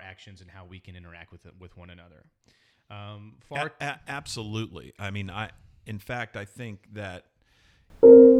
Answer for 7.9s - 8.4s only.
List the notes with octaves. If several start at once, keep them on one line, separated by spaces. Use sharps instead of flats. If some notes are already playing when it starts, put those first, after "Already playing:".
C4 A#4